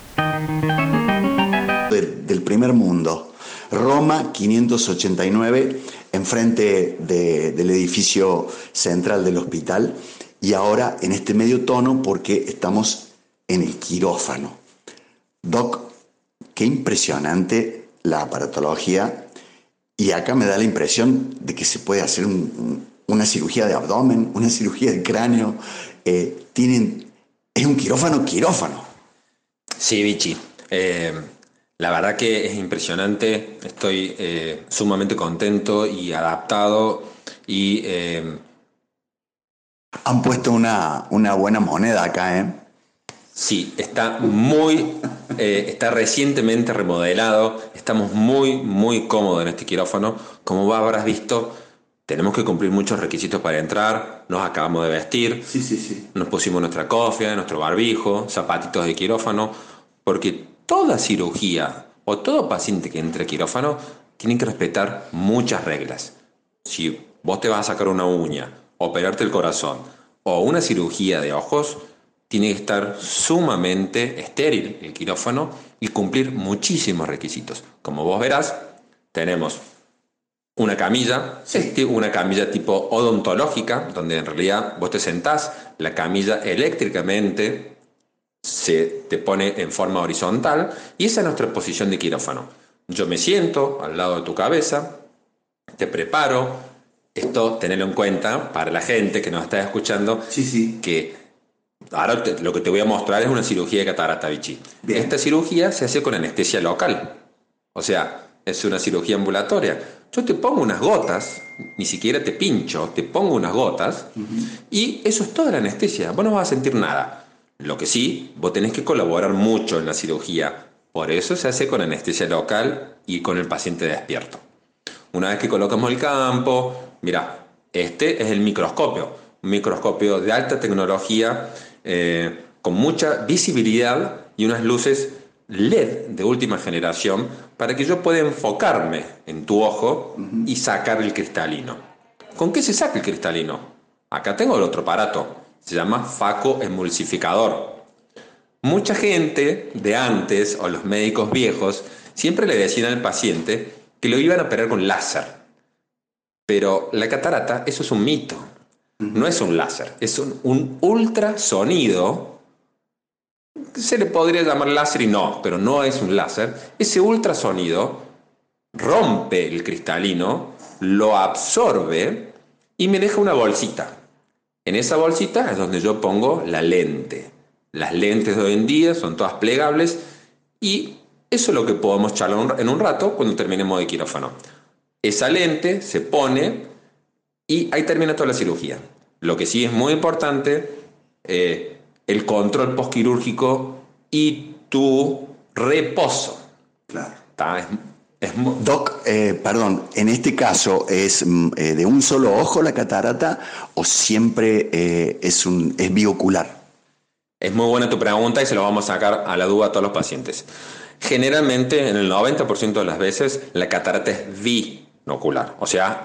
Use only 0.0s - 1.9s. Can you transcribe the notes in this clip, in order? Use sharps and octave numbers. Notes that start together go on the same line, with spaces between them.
D#3 D#5 G5
D#3
D#3
D#3
G5
C#4 C#5 E5
A#3 G#4
G3 D#5 G5
C#4
G3 G5 A#5
B3 E5 G#5
B3 D#5 G5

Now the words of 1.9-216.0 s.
de- del primer mundo. Roma 589 enfrente de- del edificio central del hospital y ahora en este medio tono porque estamos en el quirófano. Doc, qué impresionante la aparatología y acá me da la impresión de que se puede hacer un- un- una cirugía de abdomen, una cirugía de cráneo. Eh, tienen, es un quirófano quirófano. Sí, Vichy. Eh, la verdad que es impresionante. Estoy eh, sumamente contento y adaptado. Y Han puesto una, una buena moneda acá, ¿eh? Sí, está muy. eh, está recientemente remodelado. Estamos muy, muy cómodos en este quirófano. Como habrás visto, tenemos que cumplir muchos requisitos para entrar. Nos acabamos de vestir. Sí, sí, sí. Nos pusimos nuestra cofia, nuestro barbijo, zapatitos de quirófano, porque toda cirugía o todo paciente que entre a quirófano tiene que respetar muchas reglas. Si vos te vas a sacar una uña, operarte el corazón o una cirugía de ojos, tiene que estar sumamente estéril el quirófano y cumplir muchísimos requisitos. Como vos verás, tenemos una camilla, este, una camilla tipo odontológica, donde en realidad vos te sentás, la camilla eléctricamente se te pone en forma horizontal y esa es nuestra posición de quirófano. Yo me siento al lado de tu cabeza, te preparo, esto tenerlo en cuenta para la gente que nos está escuchando, Sí, sí. que ahora te- lo que te voy a mostrar es una cirugía de catarata Vichy. Bien. Esta cirugía se hace con anestesia local, o sea, es una cirugía ambulatoria. Yo te pongo unas gotas, ni siquiera te pincho, te pongo unas gotas y eso es toda la anestesia, vos no vas a sentir nada. Lo que sí, vos tenés que colaborar mucho en la cirugía, por eso se hace con anestesia local y con el paciente despierto. Una vez que colocamos el campo, mira, este es el microscopio, un microscopio de alta tecnología, eh, con mucha visibilidad y unas luces LED de última generación para que yo pueda enfocarme en tu ojo y sacar el cristalino. ¿Con qué se saca el cristalino? Acá tengo el otro aparato, se llama faco emulsificador. Mucha gente de antes o los médicos viejos siempre le decían al paciente que lo iban a operar con láser. Pero la catarata, eso es un mito. No es un láser, es un, un ultrasonido. Se le podría llamar láser y no, pero no es un láser. Ese ultrasonido rompe el cristalino, lo absorbe y me deja una bolsita. En esa bolsita es donde yo pongo la lente. Las lentes de hoy en día son todas plegables y eso es lo que podemos charlar en un rato cuando terminemos de quirófano. Esa lente se pone y ahí termina toda la cirugía. Lo que sí es muy importante, eh, el control postquirúrgico y tu reposo. Claro. Es, Doc, eh, perdón, en este caso es mm, eh, de un solo ojo la catarata o siempre eh, es, un, es biocular. Es muy buena tu pregunta y se lo vamos a sacar a la duda a todos los pacientes. Generalmente, en el 90% de las veces, la catarata es binocular, o sea,